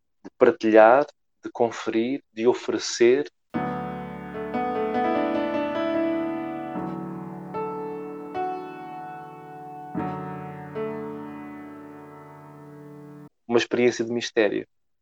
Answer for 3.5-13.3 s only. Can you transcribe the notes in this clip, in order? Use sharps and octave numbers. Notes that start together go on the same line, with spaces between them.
D2 D3 F#3 B3
A3
B3
A3
B3
E4
D4
D4
D4
E4
E4
E2 D3 F#3
A4
F#4
F#2 D3 F#3
A3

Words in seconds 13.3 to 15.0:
uma experiência de mistério.